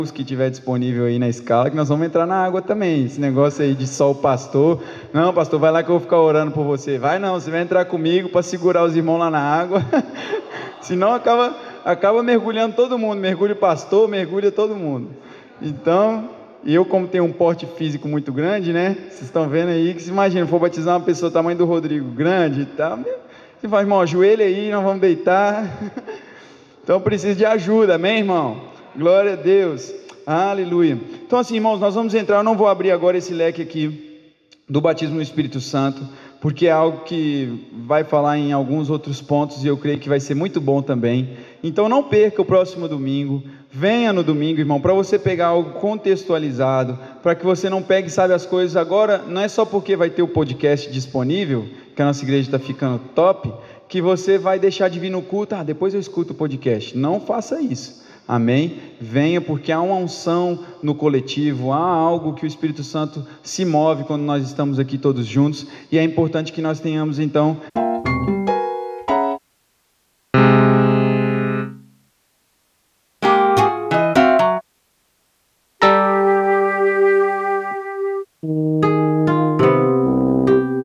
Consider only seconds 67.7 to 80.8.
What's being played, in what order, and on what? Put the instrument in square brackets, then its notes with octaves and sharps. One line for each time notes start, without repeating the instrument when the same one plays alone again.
[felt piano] A#3 F4 E5 G5
E1 C3 C#6 C7
G3
F#4 A#4 B4 G#5
C#4 G#4 E5 F#5 A#5 B5
[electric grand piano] C3 G#3
[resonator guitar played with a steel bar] G#3 A#3 G4
[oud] F4 F#4 G#4
[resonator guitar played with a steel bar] E3 D#5
[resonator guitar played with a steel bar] C4 F#4 F5 [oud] E5
[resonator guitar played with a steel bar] F#3
[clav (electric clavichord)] G3 A4 A#5 [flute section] G4
[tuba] D#3
[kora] G#4
F4
C3 B3
[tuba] C2
[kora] G4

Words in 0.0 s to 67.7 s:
Os que tiver disponível aí na escala, que nós vamos entrar na água também. Esse negócio aí de só o pastor. Não, pastor, vai lá que eu vou ficar orando por você. Vai não, você vai entrar comigo para segurar os irmãos lá na água. Senão acaba, acaba mergulhando todo mundo. Mergulha o pastor, mergulha todo mundo. Então, e eu, como tenho um porte físico muito grande, né? Vocês estão vendo aí que se imagina, for batizar uma pessoa do tamanho do Rodrigo grande e tal. Você fala, irmão, ajoelha aí, nós vamos deitar. Então preciso de ajuda, amém, irmão? Glória a Deus. Aleluia. Então, assim, irmãos, nós vamos entrar. Eu não vou abrir agora esse leque aqui do batismo no Espírito Santo, porque é algo que vai falar em alguns outros pontos e eu creio que vai ser muito bom também. Então, não perca o próximo domingo. Venha no domingo, irmão, para você pegar algo contextualizado, para que você não pegue, sabe, as coisas agora, não é só porque vai ter o podcast disponível, que a nossa igreja está ficando top, que você vai deixar de vir no culto, ah, depois eu escuto o podcast. Não faça isso. Amém? Venha porque há uma unção no coletivo, há algo que o Espírito Santo se move quando nós estamos aqui todos juntos, e é importante que nós tenhamos então